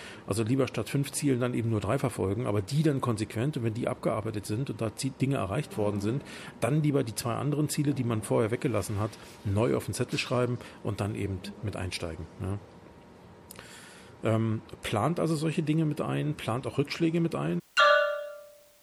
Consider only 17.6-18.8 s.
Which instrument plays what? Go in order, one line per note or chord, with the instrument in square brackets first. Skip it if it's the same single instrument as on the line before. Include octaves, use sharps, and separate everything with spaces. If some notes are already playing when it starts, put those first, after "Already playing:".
[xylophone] D5 D#5 D6 F6 F#6 F7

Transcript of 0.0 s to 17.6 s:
Also lieber statt fünf Zielen dann eben nur drei verfolgen, aber die dann konsequent und wenn die abgearbeitet sind und da Dinge erreicht worden sind, dann lieber die zwei anderen Ziele, die man vorher weggelassen hat, neu auf den Zettel schreiben und dann eben mit einsteigen. Ja? Ähm, plant also solche Dinge mit ein, plant auch Rückschläge mit ein.